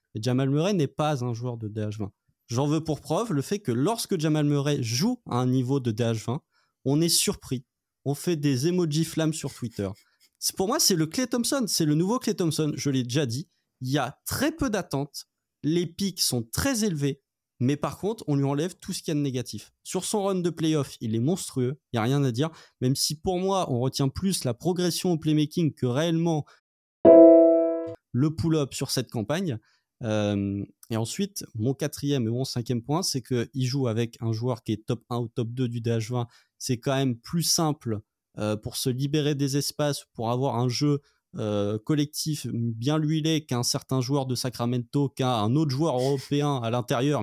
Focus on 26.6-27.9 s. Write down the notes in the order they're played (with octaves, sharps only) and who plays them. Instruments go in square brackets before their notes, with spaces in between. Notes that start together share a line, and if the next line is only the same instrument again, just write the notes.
[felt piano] E4 B4 C5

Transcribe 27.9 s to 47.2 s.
le pull-up sur cette campagne. Euh, et ensuite, mon quatrième et mon cinquième point, c'est qu'il joue avec un joueur qui est top 1 ou top 2 du DH20. C'est quand même plus simple euh, pour se libérer des espaces, pour avoir un jeu euh, collectif bien huilé qu'un certain joueur de Sacramento, qu'un autre joueur européen à l'intérieur,